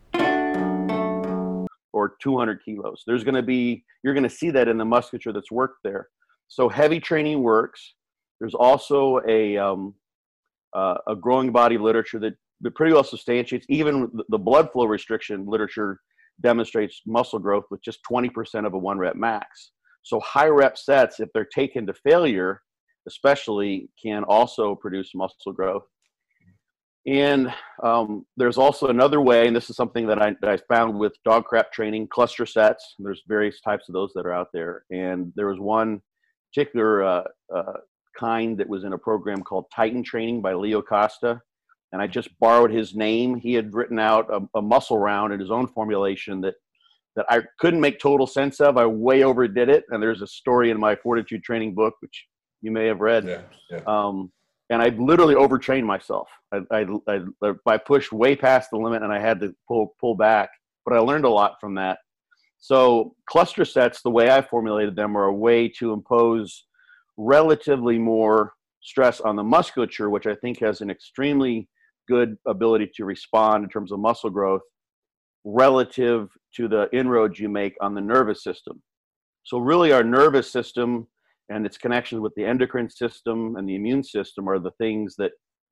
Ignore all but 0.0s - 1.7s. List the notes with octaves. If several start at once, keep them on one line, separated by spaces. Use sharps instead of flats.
F4
A3 D4 F#4
F#2
A3
F#2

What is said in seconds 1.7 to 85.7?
or 200 kilos. There's going to be you're going to see that in the musculature that's worked there. So heavy training works there's also a, um, uh, a growing body literature that pretty well substantiates, even the blood flow restriction literature demonstrates muscle growth with just 20% of a one rep max. So high rep sets, if they're taken to failure, especially, can also produce muscle growth. And um, there's also another way, and this is something that I, that I found with dog crap training, cluster sets. There's various types of those that are out there. And there was one particular uh, uh, kind that was in a program called Titan Training by Leo Costa. And I just borrowed his name. He had written out a, a muscle round in his own formulation that that I couldn't make total sense of. I way overdid it. And there's a story in my fortitude training book, which you may have read. Yeah, yeah. Um, and I literally overtrained myself. I, I, I, I, pushed way past the limit and I had to pull, pull back. But I learned a lot from that. So cluster sets, the way I formulated them, are a way to impose relatively more stress on the musculature, which I think has an extremely good ability to respond in terms of muscle growth relative to the inroads you make on the nervous system. So, really, our nervous system and its connections with the endocrine system and the immune system are the things that